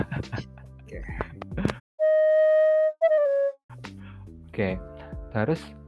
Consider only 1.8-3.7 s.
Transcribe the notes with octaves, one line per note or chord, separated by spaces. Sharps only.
D#5
E5
D#5
D5
C#5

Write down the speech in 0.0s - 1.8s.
Oke.